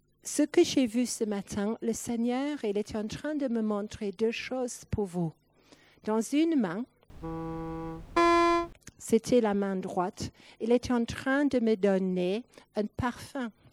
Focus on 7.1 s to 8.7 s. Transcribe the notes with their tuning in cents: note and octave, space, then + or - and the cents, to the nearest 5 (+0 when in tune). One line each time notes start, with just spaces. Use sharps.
E3 -20
F4 -40